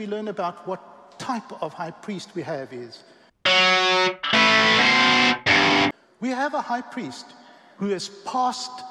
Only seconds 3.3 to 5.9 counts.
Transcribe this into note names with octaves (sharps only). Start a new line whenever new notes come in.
F#3
A3 B4
B2 C5
E2 G2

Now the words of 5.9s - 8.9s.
we have a high priest who has passed